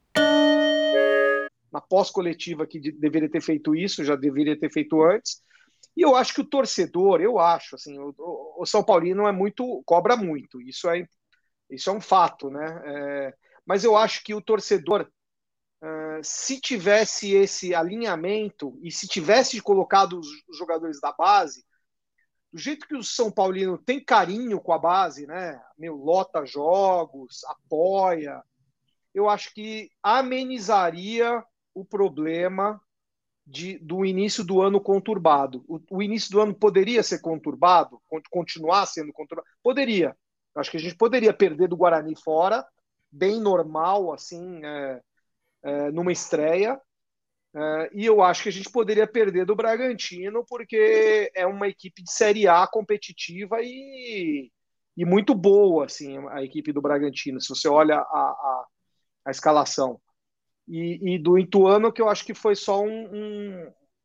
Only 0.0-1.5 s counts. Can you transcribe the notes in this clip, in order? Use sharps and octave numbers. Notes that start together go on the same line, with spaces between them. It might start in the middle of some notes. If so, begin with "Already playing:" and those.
D4 D#5
G#4 C#5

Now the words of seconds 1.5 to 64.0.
na pós-coletiva que de, deveria ter feito isso, já deveria ter feito antes. E eu acho que o torcedor, eu acho, assim, o, o São Paulino é muito, cobra muito. Isso é isso é um fato, né? É, mas eu acho que o torcedor, uh, se tivesse esse alinhamento e se tivesse colocado os jogadores da base, do jeito que o São Paulino tem carinho com a base, né? Meu, lota jogos, apoia. Eu acho que amenizaria o problema de, do início do ano conturbado. O, o, início do ano poderia ser conturbado, continuar sendo conturbado? Poderia. Acho que a gente poderia perder do Guarani fora, bem normal, assim, é, é, numa estreia. É, e eu acho que a gente poderia perder do Bragantino, porque é uma equipe de Série A competitiva e, e muito boa, assim, a equipe do Bragantino, se você olha a, a, a escalação. E, e, do Ituano, que eu acho que foi só um, um,